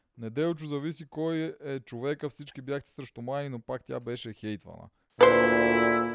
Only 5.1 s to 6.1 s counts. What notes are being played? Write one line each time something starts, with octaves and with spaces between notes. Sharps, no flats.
D2 A#2 E4 B4 C5